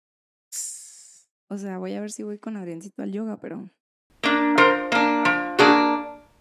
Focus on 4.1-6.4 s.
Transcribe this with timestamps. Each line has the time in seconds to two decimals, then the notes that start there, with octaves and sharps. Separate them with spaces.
4.23 A#3 D4
4.58 F3 A#4 C5
4.92 A#3 D4
5.25 F3
5.59 A#3 D4 F#4 G#4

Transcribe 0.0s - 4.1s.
O sea, voy a ver si voy con Adriancito al yoga, pero...